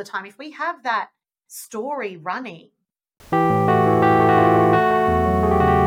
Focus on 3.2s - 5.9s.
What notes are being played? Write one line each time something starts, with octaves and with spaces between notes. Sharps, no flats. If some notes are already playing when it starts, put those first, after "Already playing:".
E3 G4
A2
A3 F#4
E3
E3 G4
A3
F#4
E3 F4
A3
A3 F#4
A3
E2
F#3
A3 G#4
G4
C#3 F#4
G4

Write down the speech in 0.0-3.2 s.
the time. If we have that story running